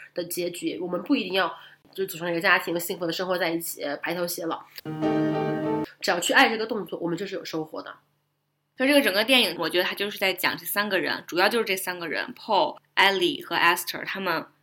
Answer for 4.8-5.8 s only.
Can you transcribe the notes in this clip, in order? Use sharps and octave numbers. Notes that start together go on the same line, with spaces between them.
D#3
A3 D#4 G4
D#3
A3 D#4 G4
D#3
A3 D#4 A4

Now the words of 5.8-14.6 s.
只要去爱这个动作，我们就是有收获的。就这个整个电影，我觉得他就是在讲这三个人，主要就是这三个人，Paul、Ellie 和 Esther，他们